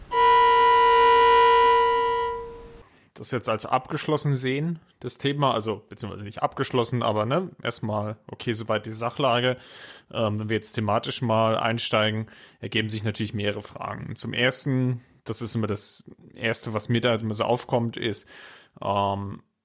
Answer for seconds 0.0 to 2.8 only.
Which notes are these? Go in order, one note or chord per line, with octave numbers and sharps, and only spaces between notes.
A#4 B5